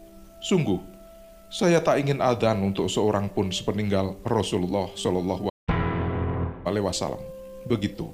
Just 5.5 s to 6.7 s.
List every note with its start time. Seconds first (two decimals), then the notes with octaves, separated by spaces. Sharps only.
5.68 E1 F2 A2 E3